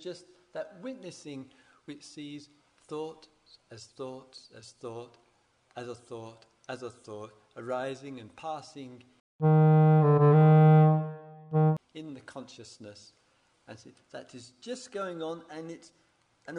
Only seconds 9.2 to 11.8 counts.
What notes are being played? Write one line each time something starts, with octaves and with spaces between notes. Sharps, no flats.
D#3
D3
D3
D#3
D#3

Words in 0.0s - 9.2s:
just that witnessing which sees thought as thoughts, as thought, as a thought, as a thought, arising and passing